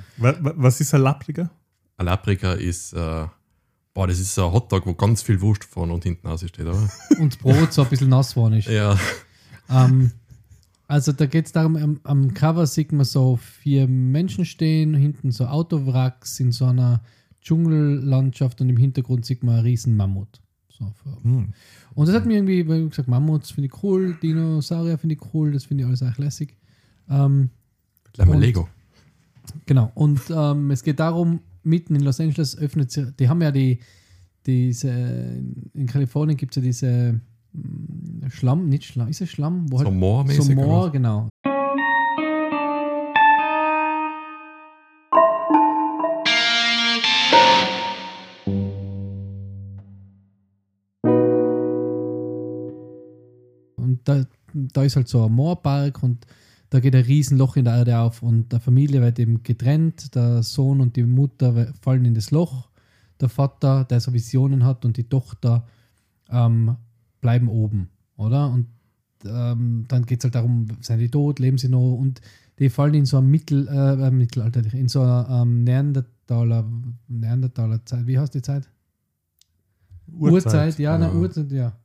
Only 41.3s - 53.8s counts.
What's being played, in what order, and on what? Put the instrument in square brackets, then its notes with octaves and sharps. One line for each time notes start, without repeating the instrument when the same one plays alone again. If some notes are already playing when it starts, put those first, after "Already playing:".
[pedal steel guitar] C#4
A#5
D#4
D4
A5
D#4
[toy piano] E5 B5 C6
D#4 A5
E5 B5
[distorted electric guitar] A#3
C4 A5
[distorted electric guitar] F#2 A#2 [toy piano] C5 C#5 A#5
[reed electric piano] G2
A#2 D#4 F#4 B4